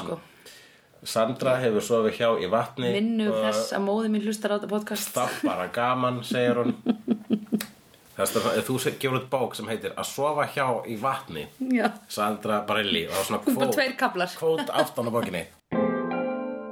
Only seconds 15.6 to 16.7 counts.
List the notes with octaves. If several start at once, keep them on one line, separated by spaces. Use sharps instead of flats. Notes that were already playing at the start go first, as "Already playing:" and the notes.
F3 A3 B3 G4 G#4 C5
D4 G5 F6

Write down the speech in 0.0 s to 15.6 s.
sko. Sandra hefur sofið hjá í vatni Minnu og þess að móði mín hlustar á þetta podcast. Það bara gaman, segir hún Þess að þú gefur út bók sem heitir Að sofa hjá í vatni Já. Sandra Barilli og er svona kvót Kvót aftan á bókinni.